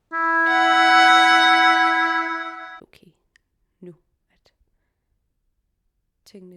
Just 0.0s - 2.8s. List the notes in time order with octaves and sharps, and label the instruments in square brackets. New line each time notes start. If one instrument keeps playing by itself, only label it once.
[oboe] E4
[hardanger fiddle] F#5